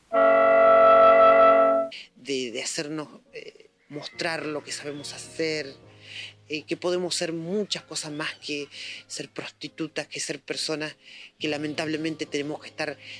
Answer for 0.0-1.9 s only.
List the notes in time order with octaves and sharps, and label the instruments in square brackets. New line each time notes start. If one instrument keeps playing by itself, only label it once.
[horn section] C#3 A#3 C#4 E5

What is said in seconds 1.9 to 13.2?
de, hacernos eh, mostrar lo que sabemos hacer. Eh, que podemos ser muchas cosas más que ser prostitutas, que ser personas que lamentablemente tenemos que estar